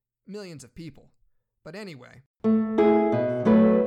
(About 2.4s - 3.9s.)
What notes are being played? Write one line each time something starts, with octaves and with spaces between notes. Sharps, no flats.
A3
E4 G#4
B2
F#3 A3 E4 B4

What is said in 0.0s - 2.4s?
millions of people. But anyway,